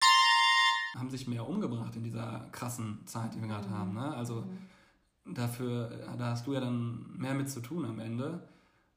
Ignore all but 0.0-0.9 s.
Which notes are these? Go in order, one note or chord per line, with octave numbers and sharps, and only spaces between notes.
A#5 C6 A6